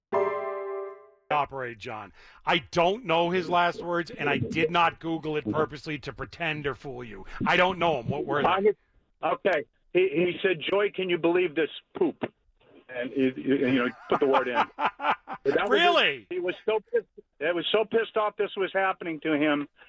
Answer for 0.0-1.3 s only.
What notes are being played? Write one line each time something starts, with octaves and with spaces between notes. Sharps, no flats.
G4 G#4 D5 E5 C6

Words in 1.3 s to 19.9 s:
operate, John. I don't know his last words, and I did not Google it purposely to pretend or fool you. I don't know him. What were they? Okay. He, he said, Joy, can you believe this poop? And you, know, put the word in. That was- Really? he was so pissed. Was so pissed off this was happening to him,